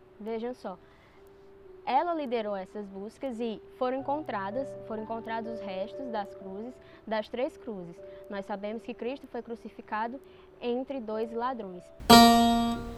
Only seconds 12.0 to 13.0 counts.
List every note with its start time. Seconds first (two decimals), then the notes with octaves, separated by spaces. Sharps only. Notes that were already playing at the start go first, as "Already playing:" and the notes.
12.10 A#3 A#4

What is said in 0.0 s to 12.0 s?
Vejam só, ela liderou essas buscas e foram encontradas, foram encontrados os restos das cruzes, das três cruzes. Nós sabemos que Cristo foi crucificado entre dois ladrões